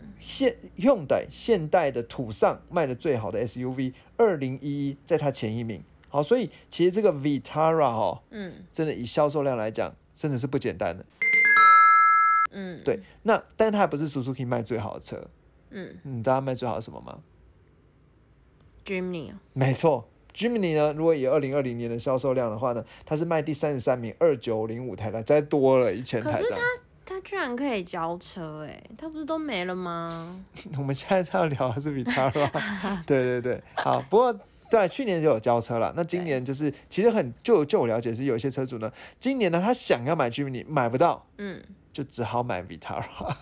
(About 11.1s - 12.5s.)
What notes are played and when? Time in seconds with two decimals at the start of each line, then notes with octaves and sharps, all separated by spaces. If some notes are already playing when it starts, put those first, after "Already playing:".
11.22 C7
11.33 C7
11.45 G#6
11.57 E6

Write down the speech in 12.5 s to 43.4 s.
嗯，对。那但是它不是 Suzuki 卖最好的车。嗯，你知道它卖最好的什么吗？Jimny 没错。Jimny 呢？如果以二零二零年的销售量的话呢，它是卖第三十三名，二九零五台了，再多了一千台。可是它它居然可以交车哎，它不是都没了吗？我们现在要聊的是 Vitara，对对对，好。不过 对去年就有交车了，那今年就是其实很就就我了解是有一些车主呢，今年呢他想要买 Jimny 买不到，嗯，就只好买 Vitara。